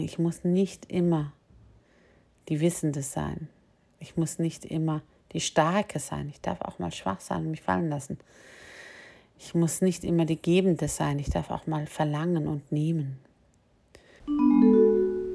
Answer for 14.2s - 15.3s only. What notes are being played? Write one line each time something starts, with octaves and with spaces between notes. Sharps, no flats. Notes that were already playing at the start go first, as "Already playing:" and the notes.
D4
B3
G#3
A4
F#4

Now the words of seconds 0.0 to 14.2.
Ich muss nicht immer die Wissende sein. Ich muss nicht immer die Starke sein. Ich darf auch mal schwach sein und mich fallen lassen. Ich muss nicht immer die Gebende sein. Ich darf auch mal verlangen und nehmen.